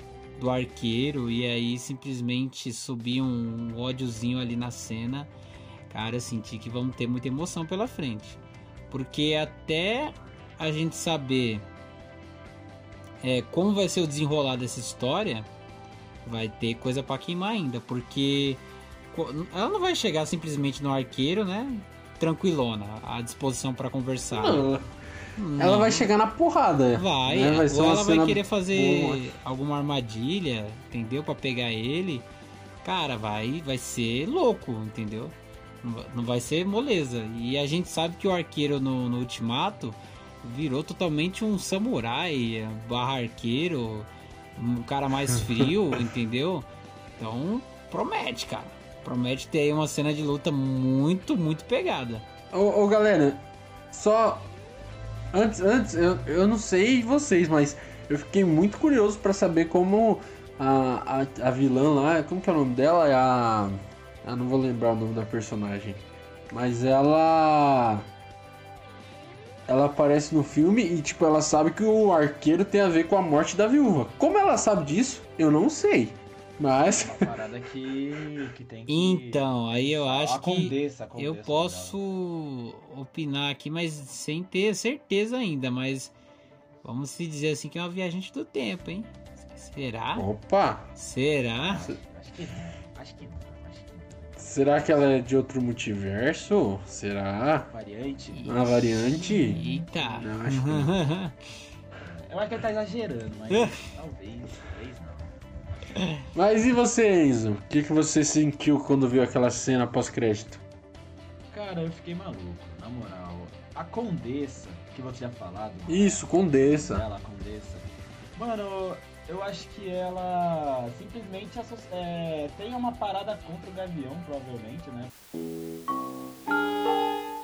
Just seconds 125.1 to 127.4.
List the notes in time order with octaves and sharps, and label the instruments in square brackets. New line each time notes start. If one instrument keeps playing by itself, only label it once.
[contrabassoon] E2
[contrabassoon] C2 [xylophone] C#6
[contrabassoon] G2 [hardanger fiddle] G#4 [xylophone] A5 F6
[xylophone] A#4 G5 [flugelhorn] A5